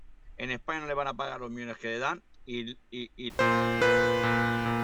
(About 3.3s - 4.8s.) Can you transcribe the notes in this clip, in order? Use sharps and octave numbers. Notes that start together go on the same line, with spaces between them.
A#2 C5
A#2 B4
A#2
A#2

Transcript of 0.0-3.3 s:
En España no le van a pagar los millones que le dan y, y- y